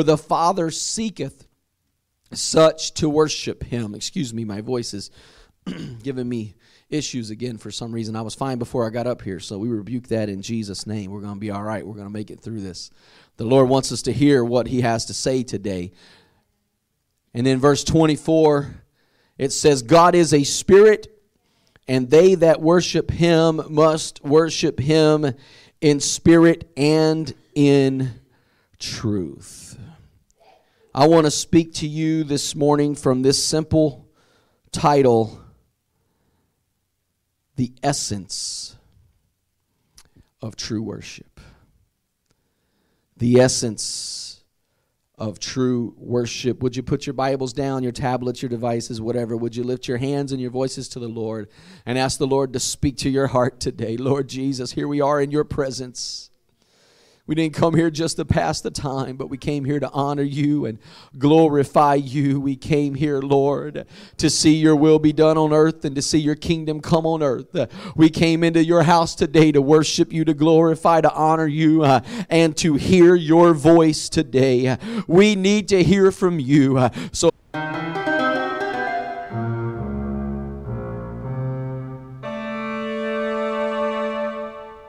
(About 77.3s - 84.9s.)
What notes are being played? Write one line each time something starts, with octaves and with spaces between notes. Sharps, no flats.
D#3
E3
G4
D#4
C4
F#4
G4
B3
F5
A#2
C#2
A#1
C3
A3 D5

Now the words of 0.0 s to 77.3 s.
the Father seeketh such to worship him. Excuse me, my voice is giving me issues again for some reason. I was fine before I got up here, so we rebuke that in Jesus' name. We're going to be all right. We're going to make it through this. The Lord wants us to hear what He has to say today. And then verse 24, it says, God is a spirit, and they that worship him must worship him in spirit and in truth. I want to speak to you this morning from this simple title The Essence of True Worship. The Essence of true worship. Would you put your Bibles down, your tablets, your devices, whatever? Would you lift your hands and your voices to the Lord and ask the Lord to speak to your heart today? Lord Jesus, here we are in your presence. We didn't come here just to pass the time, but we came here to honor you and glorify you. We came here, Lord, to see your will be done on earth and to see your kingdom come on earth. we came into your house today to worship you, to glorify, to honor you, uh, and to hear your voice today. We need to hear from you. So,